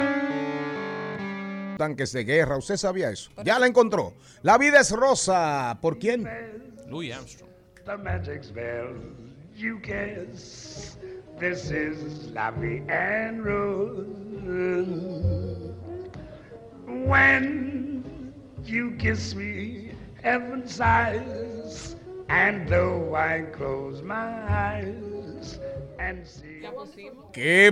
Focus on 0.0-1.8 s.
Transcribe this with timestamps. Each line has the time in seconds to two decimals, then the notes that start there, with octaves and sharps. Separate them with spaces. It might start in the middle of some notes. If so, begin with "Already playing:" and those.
Already playing: C#4 D4
0.30 A4
0.75 G3
1.19 G3